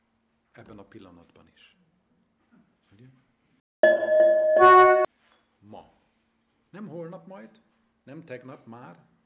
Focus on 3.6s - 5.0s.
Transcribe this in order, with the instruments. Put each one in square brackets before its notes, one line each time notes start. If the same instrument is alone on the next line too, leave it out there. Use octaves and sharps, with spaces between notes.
[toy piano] D#5
D#5
[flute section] F#4 [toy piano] D#5